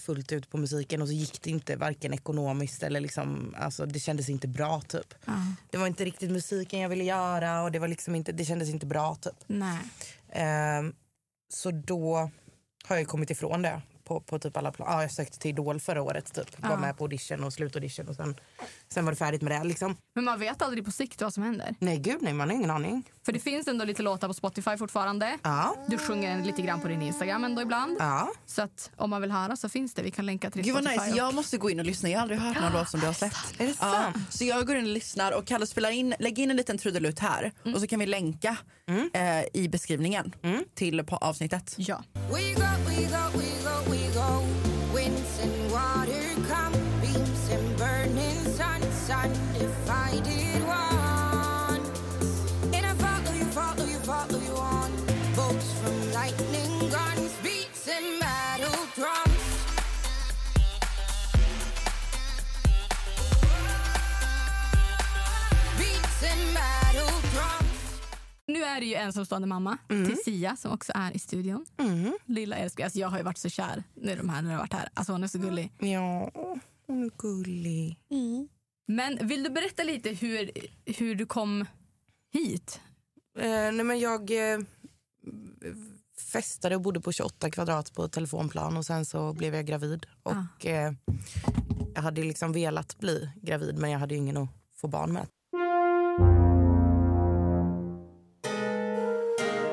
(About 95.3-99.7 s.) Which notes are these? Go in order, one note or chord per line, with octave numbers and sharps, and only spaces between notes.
F4
A#1 F2
G#3 A4 B4
A#4
D#3 G#3 A#3